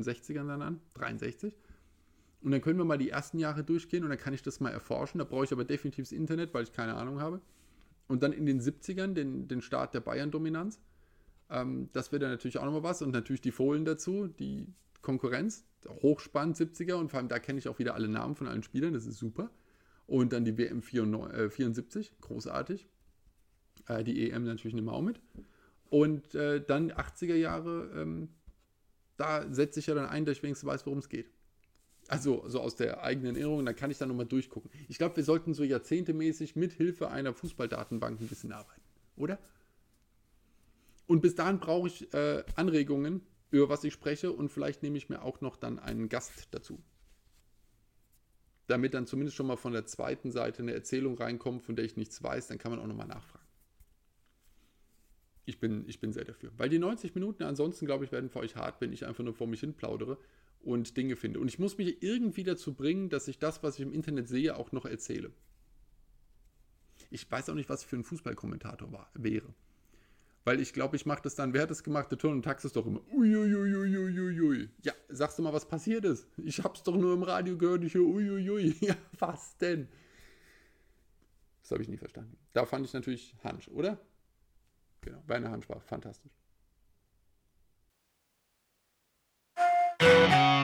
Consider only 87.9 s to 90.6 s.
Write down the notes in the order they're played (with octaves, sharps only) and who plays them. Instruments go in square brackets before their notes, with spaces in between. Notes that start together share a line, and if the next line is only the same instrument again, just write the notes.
[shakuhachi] F5
[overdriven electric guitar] F#2 E3 [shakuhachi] B4
[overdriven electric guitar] C#3 [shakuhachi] F#5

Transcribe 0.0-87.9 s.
den 60ern dann an, 63. Und dann können wir mal die ersten Jahre durchgehen und dann kann ich das mal erforschen. Da brauche ich aber definitiv das Internet, weil ich keine Ahnung habe. Und dann in den 70ern den, den Start der Bayern-Dominanz. Ähm, das wäre dann natürlich auch nochmal was. Und natürlich die Fohlen dazu, die Konkurrenz. Hochspannend 70er und vor allem da kenne ich auch wieder alle Namen von allen Spielern. Das ist super. Und dann die WM 74, äh, großartig. Äh, die EM natürlich mehr auch mit. Und äh, dann 80er Jahre, ähm, da setze ich ja dann ein, dass ich wenigstens weiß, worum es geht. Also so aus der eigenen Erinnerung, da kann ich dann nochmal durchgucken. Ich glaube, wir sollten so jahrzehntemäßig mit Hilfe einer Fußballdatenbank ein bisschen arbeiten, oder? Und bis dahin brauche ich äh, Anregungen, über was ich spreche und vielleicht nehme ich mir auch noch dann einen Gast dazu. Damit dann zumindest schon mal von der zweiten Seite eine Erzählung reinkommt, von der ich nichts weiß, dann kann man auch nochmal nachfragen. Ich bin, ich bin sehr dafür. Weil die 90 Minuten ansonsten, glaube ich, werden für euch hart, wenn ich einfach nur vor mich hin plaudere und Dinge finde. Und ich muss mich irgendwie dazu bringen, dass ich das, was ich im Internet sehe, auch noch erzähle. Ich weiß auch nicht, was für ein Fußballkommentator war, wäre. Weil ich glaube, ich mache das dann, wer hat das gemacht? Der Ton und Tax ist doch immer uiuiuiuiuiui. Ja, sagst du mal, was passiert ist? Ich hab's doch nur im Radio gehört, ich höre uiuiui. Ja, was denn? Das habe ich nie verstanden. Da fand ich natürlich Hansch, oder? Genau, Werner Hansch war fantastisch.